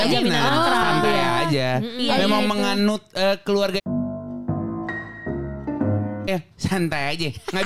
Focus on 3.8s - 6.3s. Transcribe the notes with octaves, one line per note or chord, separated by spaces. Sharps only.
G1
A1
A#6
C#2
D4
G#2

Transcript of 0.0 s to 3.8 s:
Nggak jaminan, akrab. santai Iya. aja. Iya, Memang iya, menganut eh, keluarga